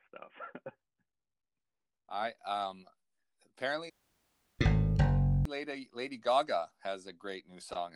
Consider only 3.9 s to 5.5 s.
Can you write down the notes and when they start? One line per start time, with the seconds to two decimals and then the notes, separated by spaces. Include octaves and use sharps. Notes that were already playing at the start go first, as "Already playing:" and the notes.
4.61 G#1 A2
4.99 F#1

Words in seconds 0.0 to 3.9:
stuff. I um apparently